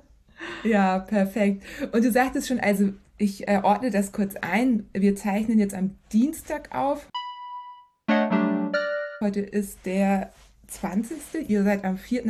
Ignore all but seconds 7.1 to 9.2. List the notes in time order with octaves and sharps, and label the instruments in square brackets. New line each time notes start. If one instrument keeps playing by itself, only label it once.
[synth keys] B5
A3 D4 C#5 D#5 F#5
F#3 G3 A3 D4 G4
D5 F6 F#6 A#6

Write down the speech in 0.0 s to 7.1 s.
Ja, perfekt. Und du sagtest schon, also ich äh, ordne das kurz ein. Wir zeichnen jetzt am Dienstag auf.